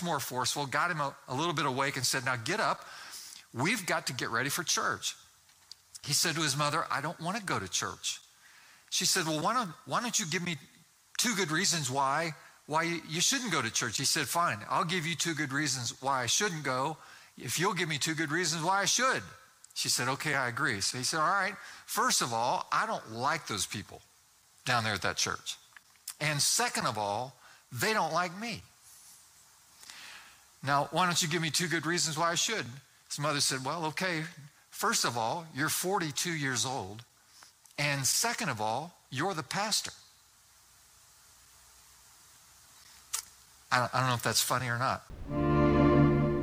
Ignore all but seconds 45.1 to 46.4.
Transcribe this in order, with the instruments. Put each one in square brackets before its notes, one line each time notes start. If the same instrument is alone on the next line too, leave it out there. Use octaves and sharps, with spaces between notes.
[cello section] D2 D3 B3 F4 D5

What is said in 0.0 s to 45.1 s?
more forceful, got him a, a little bit awake, and said, "Now get up." We've got to get ready for church. He said to his mother, I don't want to go to church. She said, Well, why don't, why don't you give me two good reasons why, why you shouldn't go to church? He said, Fine, I'll give you two good reasons why I shouldn't go, if you'll give me two good reasons why I should. She said, Okay, I agree. So he said, All right, first of all, I don't like those people down there at that church. And second of all, they don't like me. Now, why don't you give me two good reasons why I should? His mother said, Well, okay, first of all, you're 42 years old. And second of all, you're the pastor. I don't, know if that's funny or not.